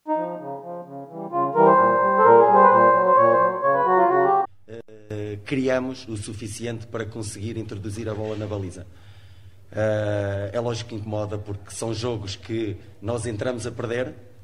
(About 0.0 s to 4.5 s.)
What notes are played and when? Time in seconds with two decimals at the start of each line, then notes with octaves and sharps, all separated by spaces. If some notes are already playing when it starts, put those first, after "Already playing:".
0.08 D#4
0.17 F3
0.39 C#3
0.62 F3
0.85 C#3
1.08 E3 G3
1.31 C#3 F4
1.54 E3 G3 A#4
1.66 C5
1.78 A#2
2.01 G3
2.18 A4
2.24 A#2 A#4
2.39 G#4
2.47 G3
2.55 C5
2.63 B4
2.70 A#2 C5
2.93 F#3
3.06 C5
3.16 A#2 C#5
3.32 C5
3.40 F#3
3.62 C#3 C#5
3.74 B4
3.86 F#3 F#4
3.97 F4
4.08 C#3 F#4
4.24 G4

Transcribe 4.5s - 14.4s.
uh, criamos o suficiente para conseguir introduzir a bola na baliza. Uh, é lógico que incomoda porque são jogos que nós entramos a perder,